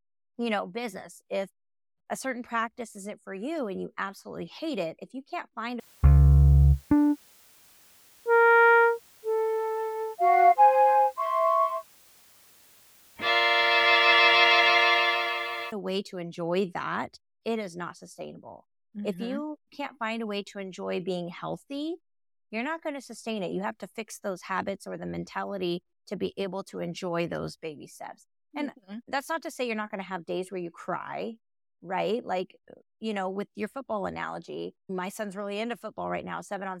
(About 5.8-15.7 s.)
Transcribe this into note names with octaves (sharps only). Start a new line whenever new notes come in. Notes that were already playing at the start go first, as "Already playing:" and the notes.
C#2
D4
A#4
A4
F#4 F5
C5 G#5
E5 C6 C#6
F4 A#4 D5 E5 F5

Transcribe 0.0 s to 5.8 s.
you know, business. If a certain practice isn't for you and you absolutely hate it, if you can't find